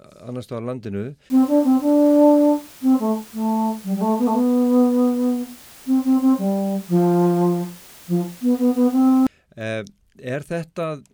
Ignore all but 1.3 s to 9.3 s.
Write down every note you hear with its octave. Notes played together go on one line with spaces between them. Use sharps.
C4
D4
C4
D4
C4
A3
A3
G3
G3
A3
B3
A3
B3
C4
C4
C4
G3
F3
F3
B3
B3
B3
C4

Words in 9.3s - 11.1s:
Eh, er þetta,